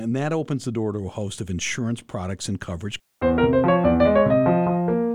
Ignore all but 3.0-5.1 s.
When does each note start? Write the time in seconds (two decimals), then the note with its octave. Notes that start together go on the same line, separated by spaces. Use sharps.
3.21 E2 C5
3.38 A#4
3.43 C3
3.53 C5
3.64 F3 C#5
3.84 E2 D5
4.00 D5
4.05 G#3
4.15 C#5
4.26 C3 D#5
4.46 F3
4.66 F3
4.88 A#3